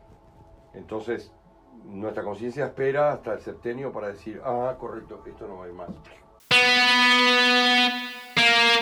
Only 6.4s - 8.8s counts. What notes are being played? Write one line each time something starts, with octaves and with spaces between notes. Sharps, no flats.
B3
A#3